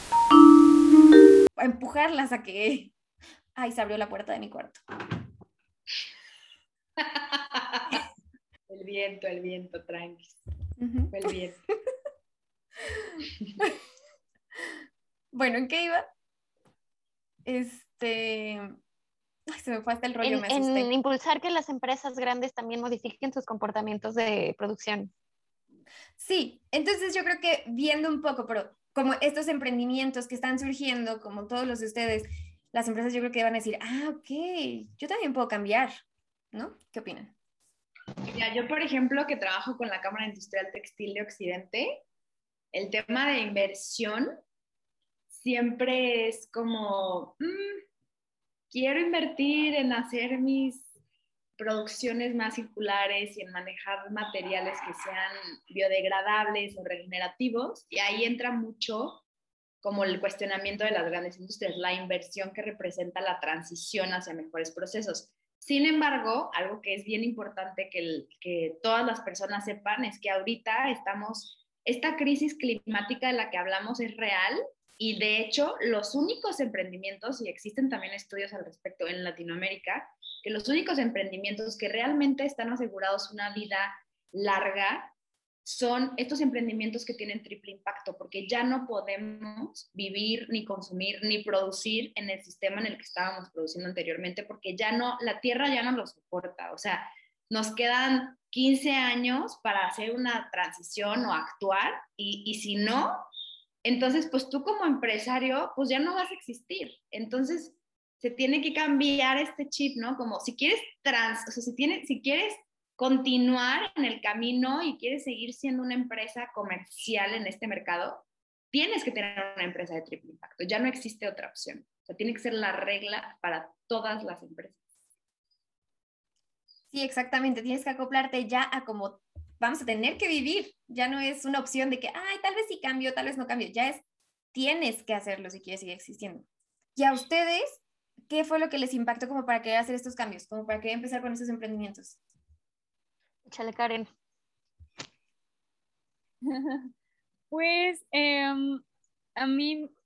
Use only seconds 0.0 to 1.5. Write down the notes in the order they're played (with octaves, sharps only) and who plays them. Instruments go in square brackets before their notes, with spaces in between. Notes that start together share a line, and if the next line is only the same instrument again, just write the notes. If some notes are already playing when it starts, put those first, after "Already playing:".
[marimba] A#5
D4 E4
[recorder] D#4
[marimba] G4 A#4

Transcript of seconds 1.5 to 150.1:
A empujarlas a que... Ay, se abrió la puerta de mi cuarto. El viento, el viento, tranqui. El viento. bueno, ¿en qué iba? Este, se me fue hasta el rollo, en, me asusté. En impulsar que las empresas grandes también modifiquen sus comportamientos de producción. Sí, entonces yo creo que viendo un poco, pero como estos emprendimientos que están surgiendo, como todos los de ustedes, las empresas yo creo que van a decir, ah, ok, yo también puedo cambiar, ¿no? ¿Qué opinan? Yo, por ejemplo, que trabajo con la Cámara Industrial Textil de Occidente, el tema de inversión siempre es como, mm, quiero invertir en hacer mis producciones más circulares y en manejar materiales que sean biodegradables o regenerativos. Y ahí entra mucho como el cuestionamiento de las grandes industrias, la inversión que representa la transición hacia mejores procesos. Sin embargo, algo que es bien importante que, todas las personas sepan es que ahorita estamos, esta crisis climática de la que hablamos es real y de hecho, los únicos emprendimientos, y existen también estudios al respecto en Latinoamérica, que los únicos emprendimientos que realmente están asegurados una vida larga son estos emprendimientos que tienen triple impacto, porque ya no podemos vivir, ni consumir, ni producir en el sistema en el que estábamos produciendo anteriormente, porque ya no, la tierra ya no lo soporta. O sea, nos quedan 15 años para hacer una transición o actuar, y, y si no, entonces, pues tú como empresario, pues ya no vas a existir. Entonces, se tiene que cambiar este chip, ¿no? Como si quieres trans, o sea, si, tienes, si quieres continuar en el camino y quieres seguir siendo una empresa comercial en este mercado, tienes que tener una empresa de triple impacto. Ya no existe otra opción. O sea, tiene que ser la regla para todas las empresas. Sí, exactamente. Tienes que acoplarte ya a como vamos a tener que vivir. Ya no es una opción de que, ay, tal vez sí cambio, tal vez no cambio. Ya es, tienes que hacerlo si quieres seguir existiendo. Y a ustedes, ¿qué fue lo que les impactó como para querer hacer estos cambios? Como para querer empezar con estos emprendimientos. Échale, Karen. pues em, a mí